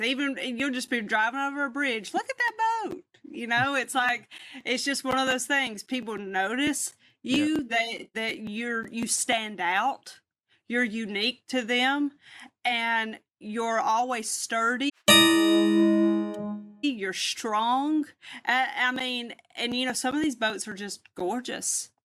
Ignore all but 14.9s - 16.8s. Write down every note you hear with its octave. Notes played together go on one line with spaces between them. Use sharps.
G#3 E4 D5 A#5 D#6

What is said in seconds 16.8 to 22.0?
You're strong. I, I mean, and you know, some of these boats are just gorgeous.